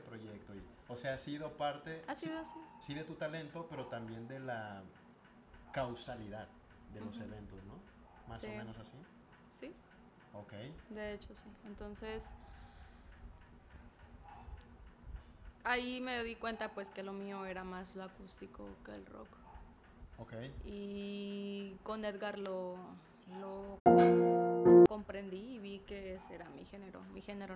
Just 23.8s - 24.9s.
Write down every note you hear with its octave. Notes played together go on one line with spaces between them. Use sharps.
F3 A#3 F4 F5
F3 A#3 F4